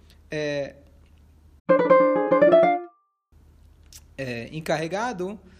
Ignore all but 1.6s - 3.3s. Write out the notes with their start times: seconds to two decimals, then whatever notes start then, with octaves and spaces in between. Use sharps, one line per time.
1.69 D4 C5
1.79 B4
1.85 D4
1.90 C5
2.00 D4
2.15 G#4
2.31 D4 C5
2.42 D5
2.47 F4
2.52 E5
2.62 D4 F5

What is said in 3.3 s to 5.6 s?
é, encarregado